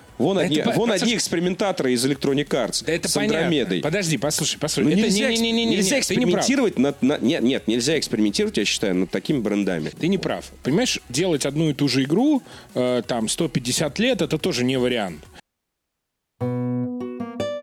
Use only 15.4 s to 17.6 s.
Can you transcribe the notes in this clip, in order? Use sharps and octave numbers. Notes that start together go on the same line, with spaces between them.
B2
F#4
A#3
D5